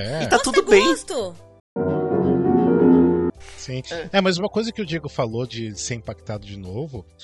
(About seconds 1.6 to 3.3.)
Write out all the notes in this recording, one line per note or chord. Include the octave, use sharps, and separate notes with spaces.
F#2 D#3 F#3 A#4
F#4
F2 C#3 F#3 F4
A#2 F3 F#4
G#4
A#4
F2 F3 G#4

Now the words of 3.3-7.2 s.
Sim. É. É. mas uma coisa que o Diego falou de ser impactado de novo,